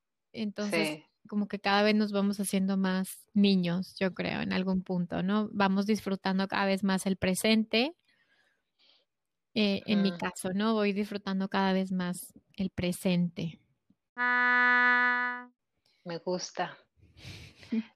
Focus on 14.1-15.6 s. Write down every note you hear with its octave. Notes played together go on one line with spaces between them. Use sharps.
B3